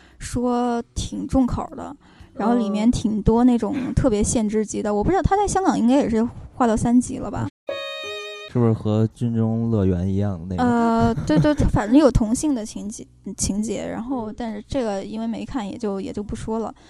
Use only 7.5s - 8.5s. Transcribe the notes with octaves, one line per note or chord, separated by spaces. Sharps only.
C#5 D#5
G#4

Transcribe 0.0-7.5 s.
说挺重口的。然后里面挺多那种特别限制级的，我不知道他在香港应该也是划到三级了吧？